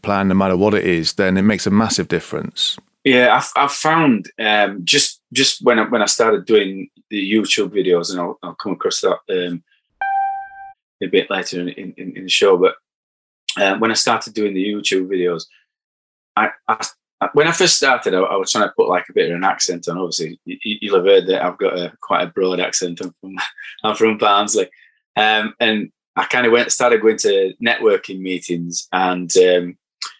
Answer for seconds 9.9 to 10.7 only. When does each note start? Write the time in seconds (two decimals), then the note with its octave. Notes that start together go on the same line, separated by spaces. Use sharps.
10.01 G5